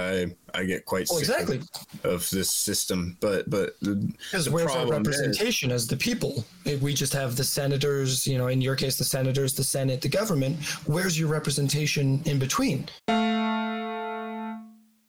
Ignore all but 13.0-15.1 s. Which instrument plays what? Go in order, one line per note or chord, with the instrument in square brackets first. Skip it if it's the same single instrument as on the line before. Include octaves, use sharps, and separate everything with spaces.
[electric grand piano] A3 F5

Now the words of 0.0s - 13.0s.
I, I get quite Well, sick exactly. of, of this system, but but Because where's our problem is- representation as the people? If we just have the senators, you know, in your case, the senators, the Senate, the government. Where's your representation in between?